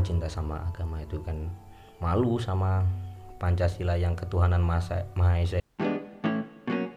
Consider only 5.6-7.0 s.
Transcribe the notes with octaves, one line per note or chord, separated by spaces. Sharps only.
G2 E3 G#3 B3 D4
A2 E3 A3 C#4 E4
B2 F#3 A#3 C#4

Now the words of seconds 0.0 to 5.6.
cinta sama agama itu kan malu sama Pancasila yang ketuhanan Maha Esa